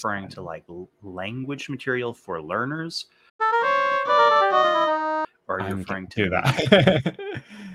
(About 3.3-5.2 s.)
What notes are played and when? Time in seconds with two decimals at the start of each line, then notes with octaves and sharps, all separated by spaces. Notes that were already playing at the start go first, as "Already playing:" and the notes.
3.40 A4
3.52 A#4
3.63 C5 C#5
4.07 B4 D5
4.18 A#4
4.30 A4
4.41 G4
4.52 F#4 D#5
4.63 F4
4.74 E4
4.86 D#4